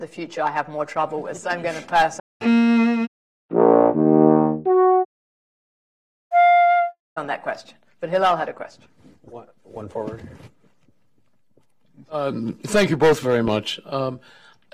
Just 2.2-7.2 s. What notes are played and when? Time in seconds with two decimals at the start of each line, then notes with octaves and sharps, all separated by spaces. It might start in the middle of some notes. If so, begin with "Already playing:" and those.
2.41 A#3
3.52 A#1
3.93 D#2
4.66 F#4
6.32 F5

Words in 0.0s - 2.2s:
the future I have more trouble with, so I'm going to pass